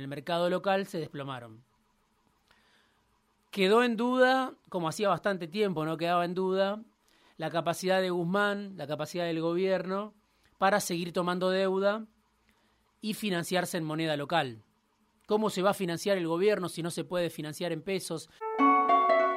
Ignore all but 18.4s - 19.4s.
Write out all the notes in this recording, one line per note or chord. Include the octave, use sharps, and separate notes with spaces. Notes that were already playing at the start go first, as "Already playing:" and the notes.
Already playing: A4
C#4 F#5
F#4 F5
E5
F#4